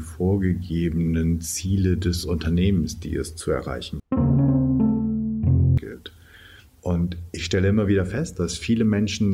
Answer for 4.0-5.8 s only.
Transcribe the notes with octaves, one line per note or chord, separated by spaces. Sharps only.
C4
D#2 C#3 A#3
C#4
C4
A3
F2 C3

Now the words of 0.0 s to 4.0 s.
vorgegebenen Ziele des Unternehmens, die es zu erreichen